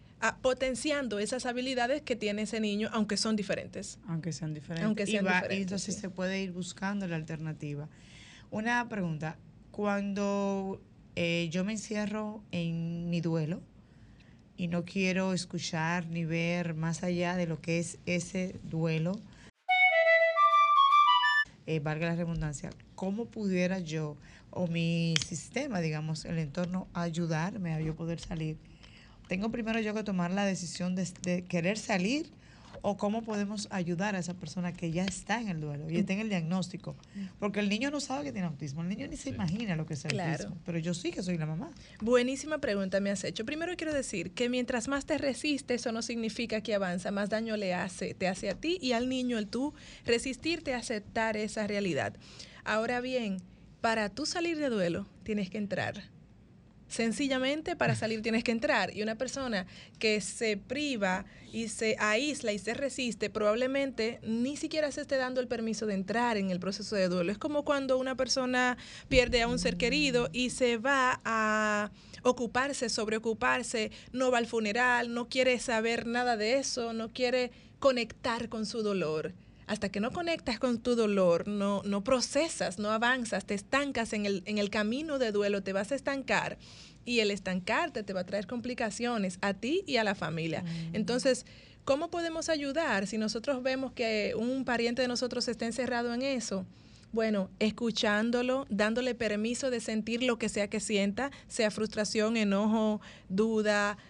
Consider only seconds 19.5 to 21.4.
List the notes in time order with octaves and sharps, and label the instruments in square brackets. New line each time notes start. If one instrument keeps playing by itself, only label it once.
[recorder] F#5
E5
E5
E5
D6
D6
C#6
D6
B5
A6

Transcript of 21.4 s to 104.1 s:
eh, valga la redundancia, cómo pudiera yo o mi sistema, digamos, el entorno, ayudarme a yo poder salir. Tengo primero yo que tomar la decisión de, de querer salir o cómo podemos ayudar a esa persona que ya está en el duelo y está en el diagnóstico. Porque el niño no sabe que tiene autismo, el niño ni se imagina lo que es el Claro. autismo, pero yo sí que soy la mamá. Buenísima pregunta me has hecho. Primero quiero decir que mientras más te resiste, eso no significa que avanza, más daño le hace, te hace a ti y al niño el tú resistirte a aceptar esa realidad. Ahora bien, para tú salir de duelo, tienes que entrar. Sencillamente para salir tienes que entrar. Y una persona que se priva y se aísla y se resiste, probablemente ni siquiera se esté dando el permiso de entrar en el proceso de duelo. Es como cuando una persona pierde a un ser querido y se va a ocuparse, sobreocuparse, no va al funeral, no quiere saber nada de eso, no quiere conectar con su dolor. Hasta que no conectas con tu dolor, no, no procesas, no avanzas, te estancas en el, en el camino de duelo, te vas a estancar y el estancarte te va a traer complicaciones a ti y a la familia. Entonces, ¿cómo podemos ayudar si nosotros vemos que un pariente de nosotros está encerrado en eso? Bueno, escuchándolo, dándole permiso de sentir lo que sea que sienta, sea frustración, enojo, duda,